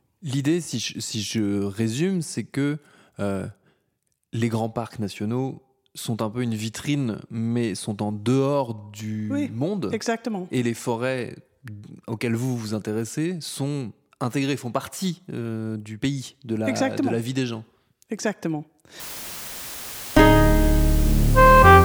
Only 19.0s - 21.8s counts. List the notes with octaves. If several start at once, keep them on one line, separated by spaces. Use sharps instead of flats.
D1 D#4 G#4
D#1 C5
F2 G4